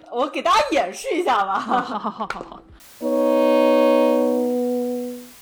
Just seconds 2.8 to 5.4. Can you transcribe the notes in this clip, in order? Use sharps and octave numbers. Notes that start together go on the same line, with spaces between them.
B3 D#4 C#5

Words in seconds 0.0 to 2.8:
我给大家演示一下吧。好好好好好